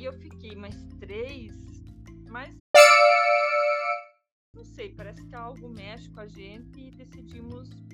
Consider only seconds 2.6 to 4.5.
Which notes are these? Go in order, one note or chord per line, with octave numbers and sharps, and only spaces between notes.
D5 F5 E6 C#7 D7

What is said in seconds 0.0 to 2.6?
eu fiquei, mas três? Mas